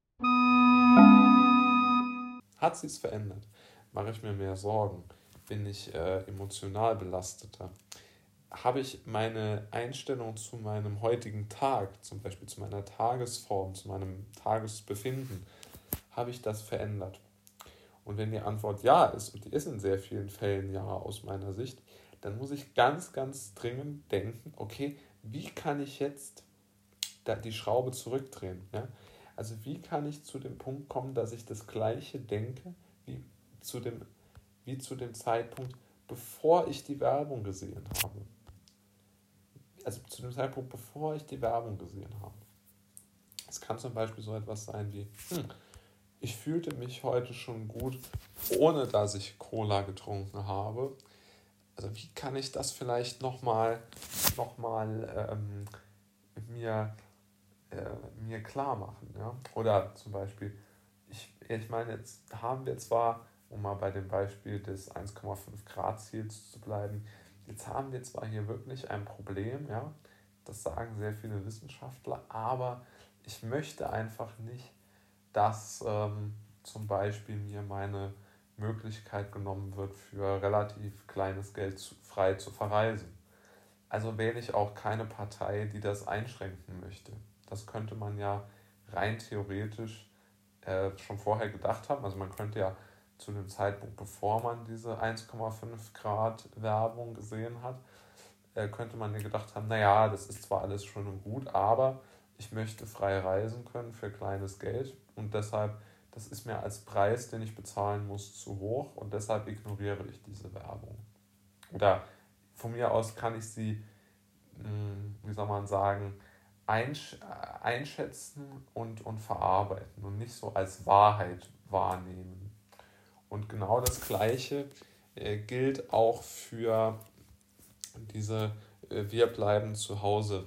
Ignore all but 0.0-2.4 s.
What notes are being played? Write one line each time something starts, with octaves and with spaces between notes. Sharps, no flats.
B3 D#6
G#3 C#4